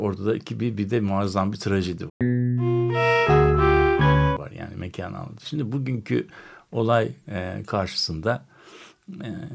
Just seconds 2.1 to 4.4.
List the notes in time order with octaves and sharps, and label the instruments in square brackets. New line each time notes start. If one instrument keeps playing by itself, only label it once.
[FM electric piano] B2
[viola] F4
A#4 E5
[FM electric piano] D2 F#4 E6 [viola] G#4
[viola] F4 G4
[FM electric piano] D2 G#6 [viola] C#4 B4